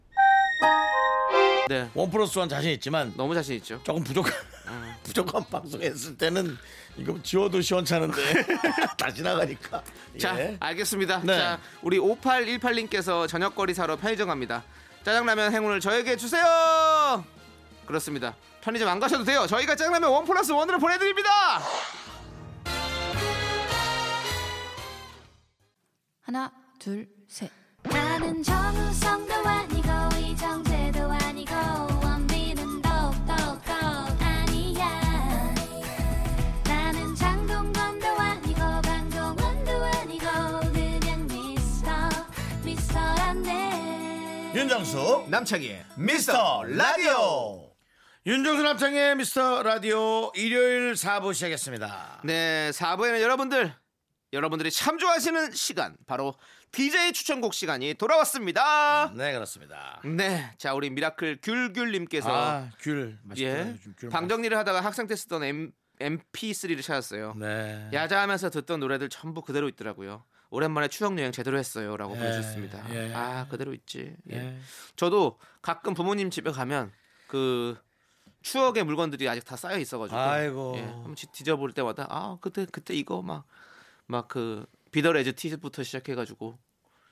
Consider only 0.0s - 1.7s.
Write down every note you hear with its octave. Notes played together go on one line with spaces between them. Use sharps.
G5 A#6
D#4 D#5 G#5 A#5
C5
F4 G4 C5